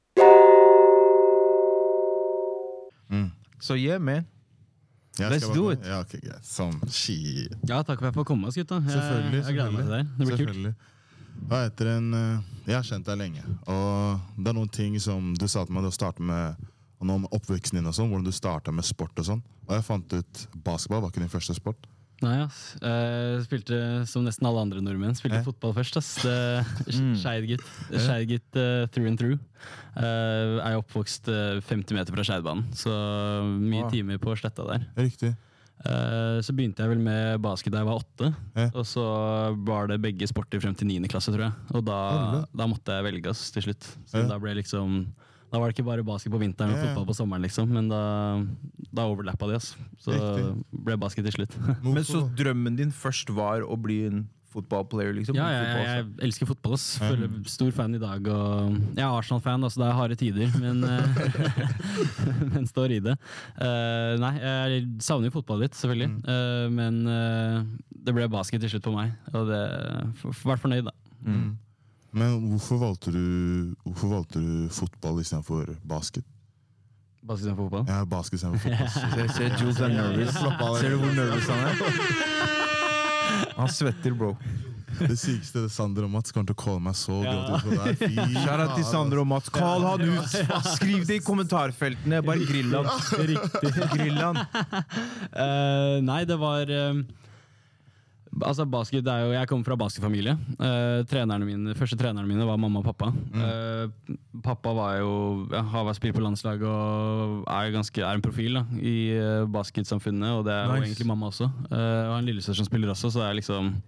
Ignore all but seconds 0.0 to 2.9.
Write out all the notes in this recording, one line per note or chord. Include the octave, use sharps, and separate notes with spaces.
F#4 G4 C5 D#5 F#5 A#5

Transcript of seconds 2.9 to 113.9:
Mm. Så yeah, man. Jeg Let's do it. Ja, okay, greit. Som ski... Ja, takk for at jeg får komme, gutta. Jeg, Selvfølgelig. jeg gleder meg til deg. Det blir kult. Selvfølgelig. etter en eh, Jeg har kjent deg lenge, og det er noen ting som du sa til meg da du startet med om oppveksten din og sånn, hvordan du starta med sport og sånn. Og jeg fant ut basketball var ikke din første sport. Nei, ass. Jeg spilte som nesten alle andre nordmenn. Spilte eh? fotball først. ass. Det- Skeid gutt. Skeid gutt eh, through and through. Uh, er oppvokst eh, 50 meter fra Skeidbanen, så mye Wow. timer på sletta der. Riktig. Så begynte jeg vel med basket da jeg var åtte. Eh? Og så var det begge sporter frem til niende klasse, tror jeg. Og da, da måtte jeg velge oss til slutt. Så eh? da ble jeg liksom Da var det ikke bare basket på vinteren og Ja, ja. fotball på sommeren, liksom. Men da, da overlappa de oss. Så Riktig. ble basket til slutt. Men så drømmen din først var å bli en fotballplayer, liksom? Ja, jeg, Fotball, jeg, elsker fotball. ass. Føler stor fan i dag. Og jeg er Arsenal-fan, så det er harde tider, men, eh, men står i det. Uh, nei, jeg savner jo fotball litt, selvfølgelig. Uh, men uh, det ble basket til slutt på meg, og det f- Vært fornøyd, da. Mm. Men hvorfor valgte du, hvorfor valgte du fotball istedenfor basket? Basket istedenfor fotball. Ja, basket istedenfor fotball. Se, Jules er nervøs. Ser du hvor nervøs han er? Han svetter, bro. Det sykeste er Sander og Mats kommer til å calle meg så Shout out til Sander og Mats. Call han ut! Skriv det i kommentarfeltene. Bare grill han. Grill han. Uh, nei, det var eh, Altså basket, er jo, Jeg kommer fra basketfamilie. Uh, trenerne mine, første trenerne mine var mamma og pappa. Eh, pappa var jo, ja, har vært spilt på landslag og er, ganske, er en profil da, i uh, basketsamfunnet. Og det er jo egentlig mamma også. Uh, og en lillesøster som spiller også, så det er liksom